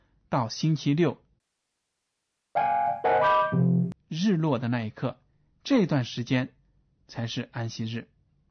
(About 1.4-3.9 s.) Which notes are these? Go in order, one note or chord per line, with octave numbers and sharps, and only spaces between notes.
D5 F5 G5 G#5
A#4 C5 D#5 F#5 G#5 A5
D#5 B5 D6 G6
C3 F3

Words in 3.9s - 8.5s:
日落的那一刻，这段时间才是安息日。